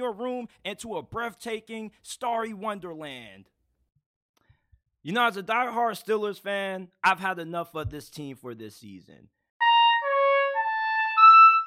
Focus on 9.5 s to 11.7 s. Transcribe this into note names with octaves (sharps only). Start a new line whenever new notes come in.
A#5
C#5
A5
E6